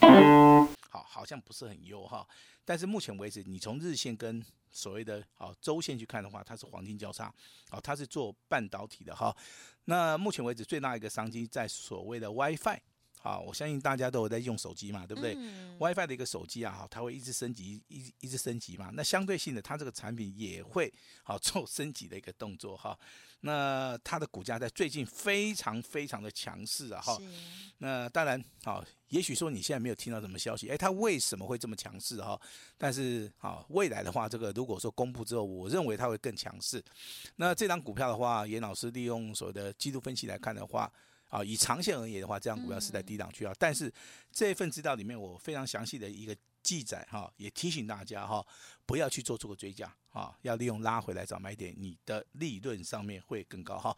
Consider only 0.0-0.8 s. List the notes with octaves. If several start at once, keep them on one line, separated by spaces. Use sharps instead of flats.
E4
C3
G3
D3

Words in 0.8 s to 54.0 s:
好，像不是很优哈，但是目前为止，你从日线跟所谓的啊周线去看的话，它是黄金交叉，哦，它是做半导体的哈。那目前为止最大一个商机在所谓的 WiFi。啊，我相信大家都有在用手机嘛，对不对、嗯、？WiFi 的一个手机啊，哈，它会一直升级，一一直升级嘛。那相对性的，它这个产品也会好做升级的一个动作哈。那它的股价在最近非常非常的强势啊哈。那当然，好，也许说你现在没有听到什么消息，哎，它为什么会这么强势哈？但是好，未来的话，这个如果说公布之后，我认为它会更强势。那这张股票的话，严老师利用所谓的季度分析来看的话。啊，以长线而言的话，这样股票是在低档区啊。但是这份资料里面，我非常详细的一个记载哈，也提醒大家哈，不要去做这个追加啊，要利用拉回来找买点，你的利润上面会更高哈。